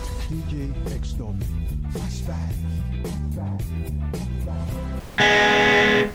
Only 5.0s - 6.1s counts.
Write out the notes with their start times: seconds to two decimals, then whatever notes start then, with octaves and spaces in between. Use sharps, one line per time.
5.20 G#3 B3